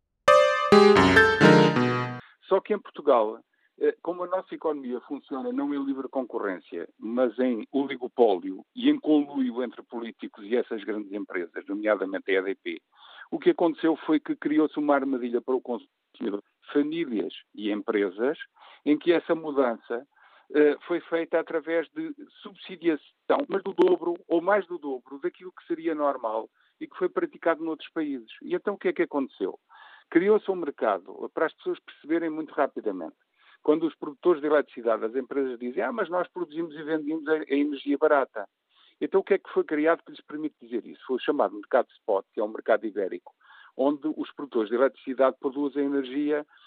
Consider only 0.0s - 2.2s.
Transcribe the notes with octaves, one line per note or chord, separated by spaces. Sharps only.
C5 D5 D#6
G#3 G4 G#4
C2 F#2
A4 G6 A6
D3 F3 G#3 D#4 A#4
B2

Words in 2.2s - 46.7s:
Só que em Portugal, eh, como a nossa economia funciona não em livre concorrência, mas em oligopólio e em conluio entre políticos e essas grandes empresas, nomeadamente a EDP, o que aconteceu foi que criou-se uma armadilha para o consumidor, famílias e empresas, em que essa mudança foi feita através de subsidiação, mas do dobro ou mais do dobro daquilo que seria normal e que foi praticado noutros países. E então o que é que aconteceu? Criou-se um mercado para as pessoas perceberem muito rapidamente. Quando os produtores de eletricidade, as empresas dizem, ah, mas nós produzimos e vendemos a, a energia barata. Então o que é que foi criado que lhes permite dizer isso? Foi o chamado mercado spot, que é um mercado ibérico, onde os produtores de eletricidade produzem energia